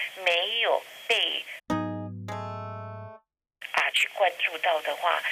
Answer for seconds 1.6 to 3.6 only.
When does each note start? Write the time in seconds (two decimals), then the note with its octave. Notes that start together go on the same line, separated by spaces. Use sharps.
1.70 G#2 F#3 B3 D#4 G#4
2.28 G#3 A3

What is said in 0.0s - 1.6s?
没有被